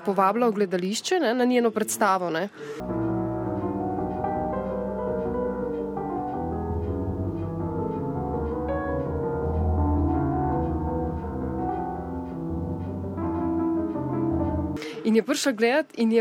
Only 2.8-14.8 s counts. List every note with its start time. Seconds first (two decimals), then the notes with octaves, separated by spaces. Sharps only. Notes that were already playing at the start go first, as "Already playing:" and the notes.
Already playing: B1
2.89 A#2 E4
3.07 F#3
3.26 F#3
3.43 G2 D#4
3.62 G2 F4
3.80 D#3 F#4
3.98 B1 G4
4.11 F#4
4.17 B1
4.24 G4
4.35 B1
4.52 G3 C5
4.70 G3 B4
4.88 G3 A4
4.98 B4
5.07 B1 A#4
5.25 B1
5.34 B4
5.43 G3
5.53 B4
5.61 D3 A#4
5.78 G3 A4
5.97 D3 G4
6.09 F4
6.15 B2 F#4
6.33 E2 G4
6.51 G#3 G#4
6.70 G1
6.87 F#2
7.07 G1
7.24 E3
7.42 E3
7.60 F2
7.68 A#4
7.78 G#3 A4
7.96 C#3
8.15 D2
8.33 D#2 A#4
8.51 D#3 B4
8.68 D#2 C#5
8.87 C#3 B4
9.05 F1 A#4
9.23 F3 A#4
9.41 E1
9.60 D2
9.78 D3
9.95 C#3 E4
10.08 F#4
10.14 C#3 F4
10.32 D2 F#4
10.50 E2 F4
10.68 D#3
10.87 E2
11.04 C2
11.22 C2
11.41 C2
11.59 F2 F#4
11.69 G4
11.77 F3 F#4
11.95 F2
12.13 F2
12.32 E3
12.49 F#1
12.67 F2
12.87 G3
13.04 G3
13.17 E4
13.22 F2 F4
13.35 F4
13.40 F2 E4
13.58 F2 E4
13.76 G#3 D#4
13.94 C3 D4
14.09 F4
14.13 G#3 E4
14.31 F#1 D#4
14.40 D4
14.49 F#1 D#4
14.58 D4